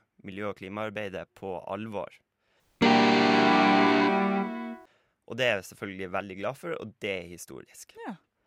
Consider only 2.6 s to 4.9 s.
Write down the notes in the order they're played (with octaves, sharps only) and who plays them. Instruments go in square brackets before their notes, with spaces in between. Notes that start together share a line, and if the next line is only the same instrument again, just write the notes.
[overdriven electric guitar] G3 G4 [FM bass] A#3 [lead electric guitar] D4 A#4 [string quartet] E4 F#4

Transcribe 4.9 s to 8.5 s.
Og det er jeg selvfølgelig veldig glad for, og det er historisk. Ja.